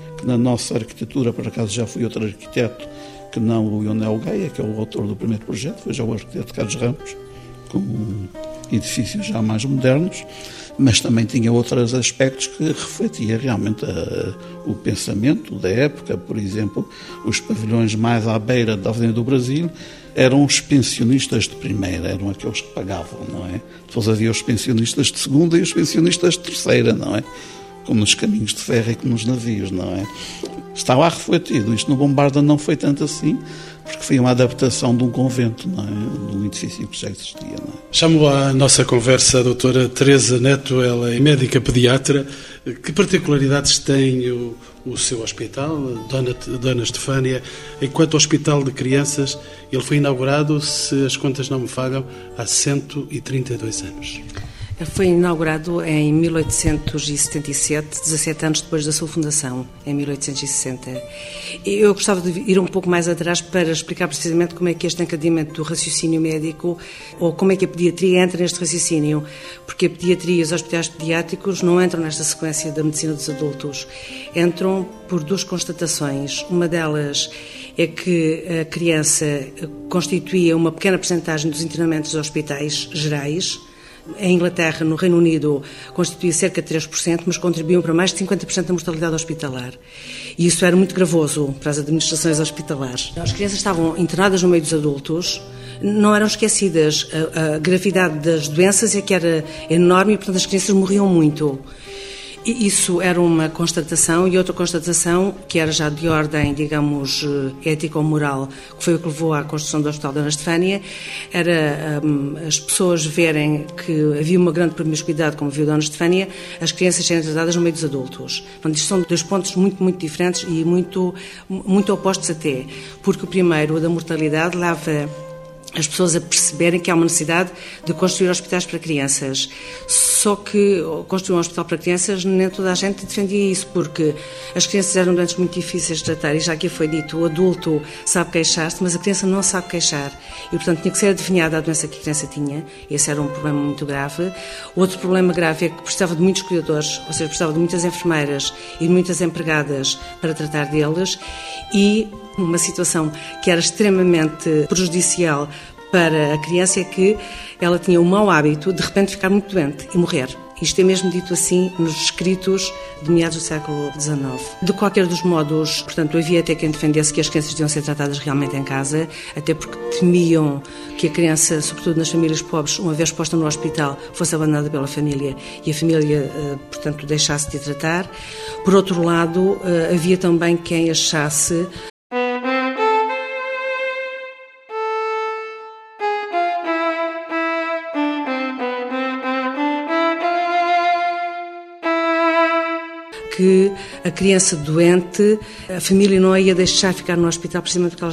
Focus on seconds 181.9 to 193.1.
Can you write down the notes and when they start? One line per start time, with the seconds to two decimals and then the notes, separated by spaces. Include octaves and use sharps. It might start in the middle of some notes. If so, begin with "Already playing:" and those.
182.13 B3
182.45 C4
182.78 A4
183.10 C5
184.72 A4
186.01 G#4
186.33 F4
186.65 E4
187.30 E4
187.95 D4
188.27 C4
188.60 B3
188.91 C4
189.24 C4
189.56 D4
189.89 E4
190.21 F4
191.84 E4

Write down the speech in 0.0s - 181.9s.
Que na nossa arquitetura, por acaso já fui outro arquiteto, que não o Lionel Gaia, que é o autor do primeiro projeto, foi já o arquiteto Carlos Ramos, com edifícios já mais modernos, mas também tinha outros aspectos que refletia realmente a, o pensamento da época. Por exemplo, os pavilhões mais à beira da Avenida do Brasil eram os pensionistas de primeira, eram aqueles que pagavam, não é? Depois havia os pensionistas de segunda e os pensionistas de terceira, não é? Como nos caminhos de ferro e como nos navios, não é? Está lá refletido. Isto no Bombarda não foi tanto assim, porque foi uma adaptação de um convento, não é? de um edifício que já existia. Não é? Chamo à nossa conversa a doutora Teresa Neto, ela é médica pediatra. Que particularidades tem o, o seu hospital, Dona, Dona Estefânia? Enquanto hospital de crianças, ele foi inaugurado, se as contas não me falham, há 132 anos. Foi inaugurado em 1877, 17 anos depois da sua fundação, em 1860. Eu gostava de ir um pouco mais atrás para explicar precisamente como é que este encadeamento do raciocínio médico, ou como é que a pediatria entra neste raciocínio, porque a pediatria e os hospitais pediátricos não entram nesta sequência da medicina dos adultos. Entram por duas constatações. Uma delas é que a criança constituía uma pequena porcentagem dos internamentos dos hospitais gerais, em Inglaterra, no Reino Unido, constituía cerca de 3%, mas contribuíam para mais de 50% da mortalidade hospitalar. E isso era muito gravoso para as administrações hospitalares. As crianças estavam internadas no meio dos adultos, não eram esquecidas. A, a gravidade das doenças é que era enorme e, portanto, as crianças morriam muito. Isso era uma constatação e outra constatação, que era já de ordem, digamos, eh, ética ou moral, que foi o que levou à construção do Hospital da Estefânia, era um, as pessoas verem que havia uma grande promiscuidade, como viu Dona Estefânia, as crianças serem tratadas no meio dos adultos. Portanto, isto são dois pontos muito, muito diferentes e muito, muito opostos até, porque o primeiro, o da mortalidade, leva as pessoas a perceberem que há uma necessidade de construir hospitais para crianças. Só que construir um hospital para crianças, nem toda a gente defendia isso, porque as crianças eram doentes muito difíceis de tratar, e já aqui foi dito, o adulto sabe queixar-se, mas a criança não sabe queixar. E, portanto, tinha que ser adivinhada a doença que a criança tinha. Esse era um problema muito grave. Outro problema grave é que precisava de muitos cuidadores, ou seja, precisava de muitas enfermeiras e de muitas empregadas para tratar deles. E uma situação que era extremamente prejudicial para a criança é que ela tinha o mau hábito de repente ficar muito doente e morrer. Isto é mesmo dito assim nos escritos de meados do século XIX. De qualquer dos modos, portanto, havia até quem defendesse que as crianças deviam ser tratadas realmente em casa, até porque temiam que a criança, sobretudo nas famílias pobres, uma vez posta no hospital, fosse abandonada pela família e a família, eh, portanto, deixasse de tratar. Por outro lado, eh, havia também quem achasse